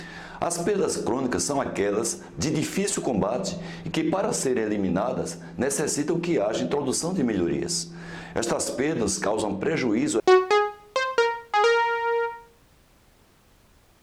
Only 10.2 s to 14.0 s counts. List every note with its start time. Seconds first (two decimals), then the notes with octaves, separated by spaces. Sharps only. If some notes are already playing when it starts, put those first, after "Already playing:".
10.27 F#4
10.51 G#4
10.96 C5
11.18 A#4
11.54 G#4
11.64 A#4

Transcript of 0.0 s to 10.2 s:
As perdas crônicas são aquelas de difícil combate e que, para serem eliminadas, necessitam que haja introdução de melhorias. Estas perdas causam prejuízo